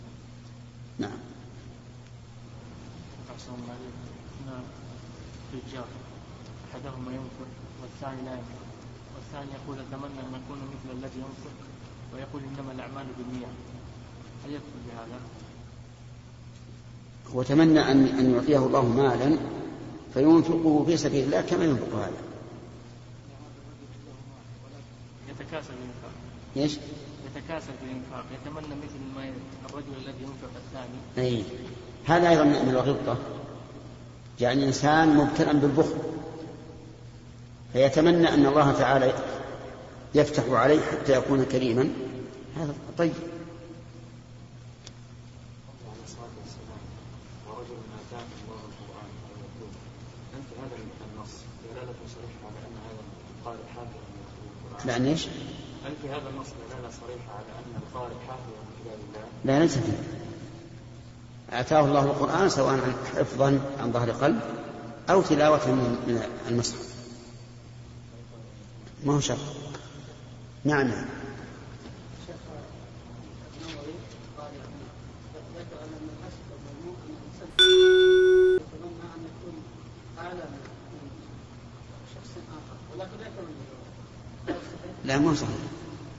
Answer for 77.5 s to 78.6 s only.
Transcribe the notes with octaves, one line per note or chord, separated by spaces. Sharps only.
F#4